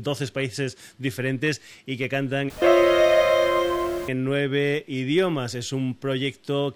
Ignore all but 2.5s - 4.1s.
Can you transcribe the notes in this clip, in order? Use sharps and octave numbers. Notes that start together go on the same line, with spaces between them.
F4 C5 C#5 D#5 E5